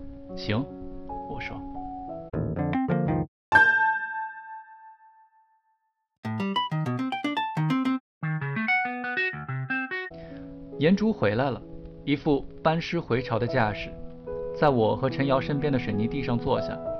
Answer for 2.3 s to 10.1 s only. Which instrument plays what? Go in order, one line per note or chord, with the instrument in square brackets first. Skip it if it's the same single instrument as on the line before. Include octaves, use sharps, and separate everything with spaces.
[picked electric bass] D#1 A1 D#2
F2 D3
C4
D3 F3 G3 A#3
F#1 C#2 D#3 F3
[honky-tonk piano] A5 G6
[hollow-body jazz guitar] A2
G3
B5
D#3
B2
C4
G5
D4
A5
D#3
C4
C4
[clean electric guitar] D#3
C#3
A3
F#5
B3
B3
F#4
D2
C3
C4
F#4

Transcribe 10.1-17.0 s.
颜竹回来了，一副班师回朝的架势，在我和陈瑶身边的水泥地上坐下，